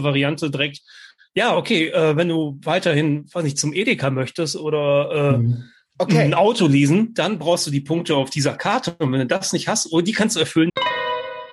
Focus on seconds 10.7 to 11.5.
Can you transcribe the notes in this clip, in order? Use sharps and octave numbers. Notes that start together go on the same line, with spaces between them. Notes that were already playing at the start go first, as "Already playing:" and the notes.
B4 C5 D#5 B5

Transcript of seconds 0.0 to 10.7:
Variante direkt. Ja, okay, äh, wenn du weiterhin, was nicht, zum Edeka möchtest oder äh, mhm. okay. ein Auto leasen, dann brauchst du die Punkte auf dieser Karte. Und wenn du das nicht hast, oder die kannst du erfüllen,